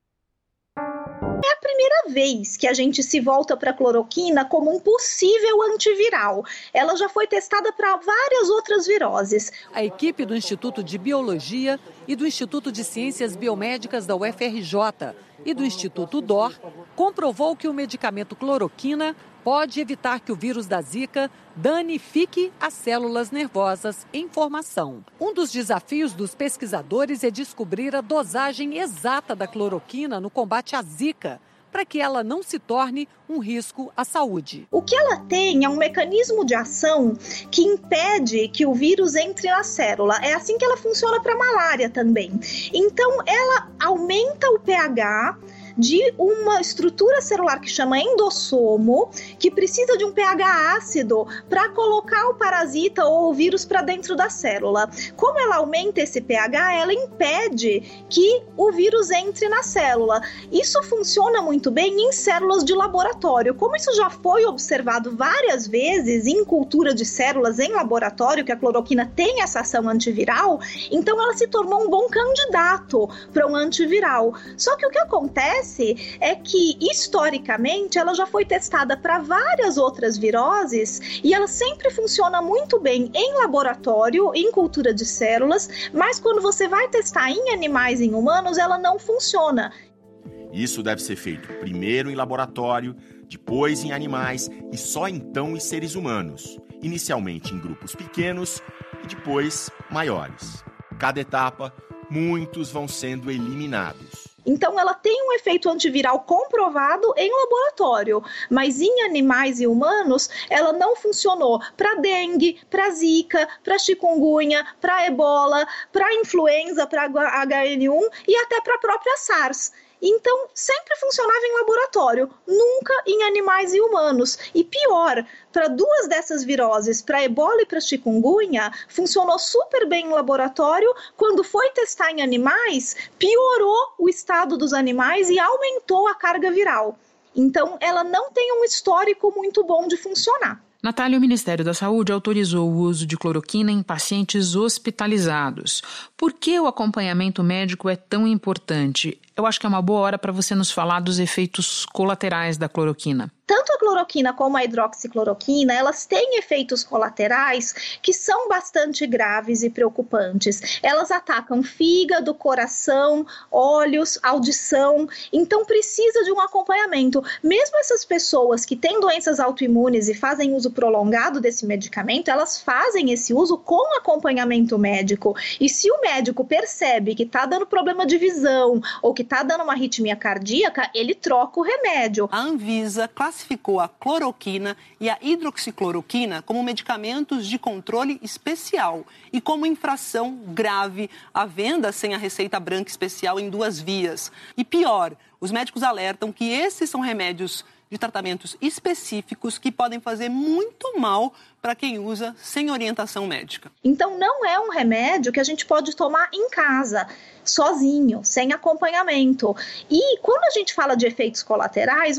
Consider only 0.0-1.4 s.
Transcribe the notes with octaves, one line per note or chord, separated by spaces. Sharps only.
C#4 D4
G#1 C#2 G2 G3 F5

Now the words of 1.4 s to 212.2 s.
é a primeira vez que a gente se volta para a cloroquina como um possível antiviral. Ela já foi testada para várias outras viroses. A equipe do Instituto de Biologia e do Instituto de Ciências Biomédicas da UFRJ e do Instituto DOR comprovou que o medicamento cloroquina pode evitar que o vírus da Zika danifique as células nervosas em formação. Um dos desafios dos pesquisadores é descobrir a dosagem exata da cloroquina no combate à Zika para que ela não se torne um risco à saúde. O que ela tem é um mecanismo de ação que impede que o vírus entre na célula. É assim que ela funciona para a malária também. Então, ela aumenta o pH de uma estrutura celular que chama endossomo, que precisa de um pH ácido para colocar o parasita ou o vírus para dentro da célula. Como ela aumenta esse pH, ela impede que o vírus entre na célula. Isso funciona muito bem em células de laboratório. Como isso já foi observado várias vezes em cultura de células em laboratório, que a cloroquina tem essa ação antiviral, então ela se tornou um bom candidato para um antiviral. Só que o que acontece acontece é que, historicamente, ela já foi testada para várias outras viroses e ela sempre funciona muito bem em laboratório, em cultura de células, mas quando você vai testar em animais em humanos, ela não funciona. Isso deve ser feito primeiro em laboratório, depois em animais e só então em seres humanos, inicialmente em grupos pequenos e depois maiores. Cada etapa, muitos vão sendo eliminados. Então, ela tem um efeito antiviral comprovado em laboratório, mas em animais e humanos, ela não funcionou para dengue, para zika, para chikungunya, para ebola, para influenza, para HN1 e até para a própria SARS. Então, sempre funcionava em laboratório, nunca em animais e humanos. E pior, para duas dessas viroses, para ebola e para chikungunya, funcionou super bem em laboratório. Quando foi testar em animais, piorou o estado dos animais e aumentou a carga viral. Então, ela não tem um histórico muito bom de funcionar. Natália, o Ministério da Saúde autorizou o uso de cloroquina em pacientes hospitalizados. Por que o acompanhamento médico é tão importante? Eu acho que é uma boa hora para você nos falar dos efeitos colaterais da cloroquina tanto a cloroquina como a hidroxicloroquina, elas têm efeitos colaterais que são bastante graves e preocupantes. Elas atacam fígado, coração, olhos, audição, então precisa de um acompanhamento. Mesmo essas pessoas que têm doenças autoimunes e fazem uso prolongado desse medicamento, elas fazem esse uso com acompanhamento médico. E se o médico percebe que está dando problema de visão ou que está dando uma arritmia cardíaca, ele troca o remédio. A Anvisa classificou a cloroquina e a hidroxicloroquina como medicamentos de controle especial e como infração grave a venda sem a receita branca especial em duas vias. E pior, os médicos alertam que esses são remédios de tratamentos específicos que podem fazer muito mal para quem usa sem orientação médica. Então, não é um remédio que a gente pode tomar em casa. sozinho, sem acompanhamento. E quando a gente fala de efeitos colaterais,